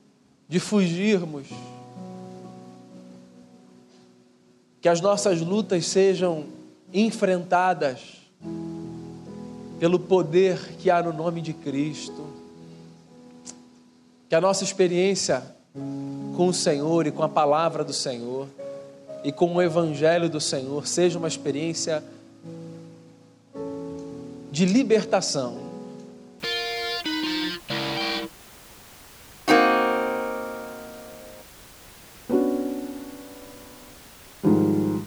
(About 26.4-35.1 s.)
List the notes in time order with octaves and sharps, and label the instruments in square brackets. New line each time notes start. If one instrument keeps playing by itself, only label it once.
[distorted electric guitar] F4 [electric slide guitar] A#4
[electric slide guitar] D#4 [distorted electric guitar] B4
[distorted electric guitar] F4 A5
[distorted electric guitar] C#2 [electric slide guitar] E4 A#4 D5
[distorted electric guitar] F#4 G5
[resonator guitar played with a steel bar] A#3 C4 D#4 F#4
[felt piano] B3 C#4 D4 F#4
G#2 D#3 F3 G3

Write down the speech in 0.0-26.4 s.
de fugirmos. Que as nossas lutas sejam enfrentadas pelo poder que há no nome de Cristo. Que a nossa experiência com o Senhor e com a palavra do Senhor e com o Evangelho do Senhor seja uma experiência de libertação,